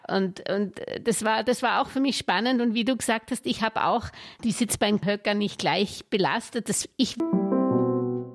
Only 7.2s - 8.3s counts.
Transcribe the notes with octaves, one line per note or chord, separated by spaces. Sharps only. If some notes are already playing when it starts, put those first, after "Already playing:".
Already playing: E4
G3
C4
B2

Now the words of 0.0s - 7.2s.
und, und das war, das war auch für mich spannend. Und wie du gesagt hast, ich habe auch die Sitzbeinhöcker nicht gleich belastet. Das, ich